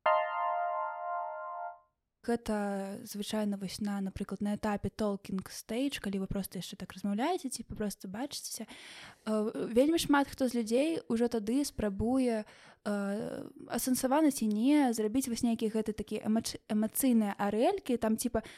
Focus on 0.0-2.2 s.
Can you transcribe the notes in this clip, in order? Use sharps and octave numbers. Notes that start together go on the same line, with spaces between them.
D#5 F5 A5 A#5 C6 F6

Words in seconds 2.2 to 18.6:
гэта звычайна вось на напрыклад на этапе толкінг стейдж калі вы просто яшчэ так размаўляеце ці папросту бачыцеся вельмі шмат хто з людзей ужо тады спрабуе асэнсаваны ці не зрабіць вось нейкі гэты такі эмацыйныя арэлькі там типа